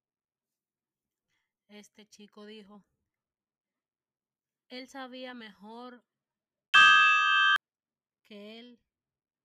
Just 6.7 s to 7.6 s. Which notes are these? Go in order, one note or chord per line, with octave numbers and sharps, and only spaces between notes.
D6 D#6 G6 G#6 E7 G7